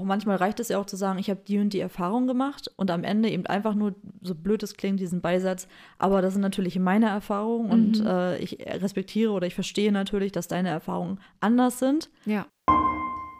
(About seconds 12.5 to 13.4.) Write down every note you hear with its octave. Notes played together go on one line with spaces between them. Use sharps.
C6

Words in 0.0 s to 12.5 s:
Manchmal reicht es ja auch zu sagen, ich habe die und die Erfahrung gemacht und am Ende eben einfach nur, so blöd es klingt, diesen Beisatz, aber das sind natürlich meine Erfahrungen und äh, ich respektiere oder ich verstehe natürlich, dass deine Erfahrungen anders sind. ja.